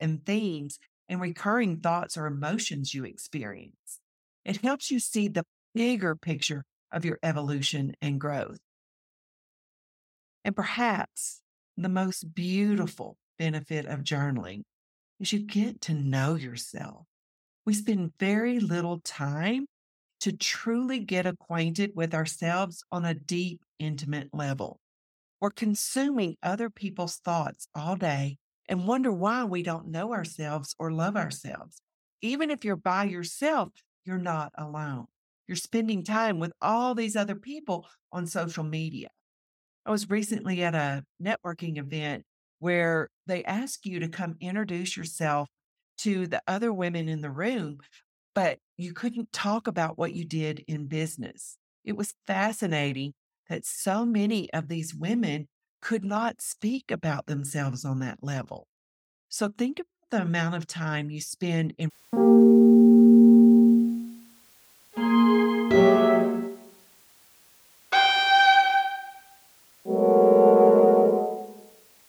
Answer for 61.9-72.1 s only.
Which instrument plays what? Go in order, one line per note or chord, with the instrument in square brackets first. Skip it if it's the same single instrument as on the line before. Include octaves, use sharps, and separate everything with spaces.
[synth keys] A#3 G4
[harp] A#3 [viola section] G#4 C6
[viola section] F#3 G#3 [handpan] G4 [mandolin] E5
[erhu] G5
[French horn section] F#3 G#3 A3 B3 A4 A#4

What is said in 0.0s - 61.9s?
and themes and recurring thoughts or emotions you experience. It helps you see the bigger picture of your evolution and growth. And perhaps the most beautiful benefit of journaling is you get to know yourself. We spend very little time to truly get acquainted with ourselves on a deep, intimate level. We're consuming other people's thoughts all day and wonder why we don't know ourselves or love ourselves. Even if you're by yourself, you're not alone. You're spending time with all these other people on social media. I was recently at a networking event where they ask you to come introduce yourself to the other women in the room, but you couldn't talk about what you did in business. It was fascinating that so many of these women could not speak about themselves on that level. So think about the amount of time you spend in